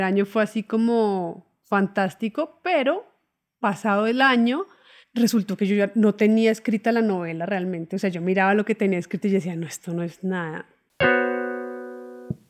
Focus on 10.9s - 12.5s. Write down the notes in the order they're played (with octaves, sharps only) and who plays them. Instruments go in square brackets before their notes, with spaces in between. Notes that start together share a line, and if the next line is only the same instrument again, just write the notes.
[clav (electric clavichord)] B3 F#4 C5 C#5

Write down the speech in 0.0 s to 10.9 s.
año fue así como fantástico, pero pasado el año resultó que yo ya no tenía escrita la novela realmente, o sea, yo miraba lo que tenía escrito y decía, no, esto no es nada.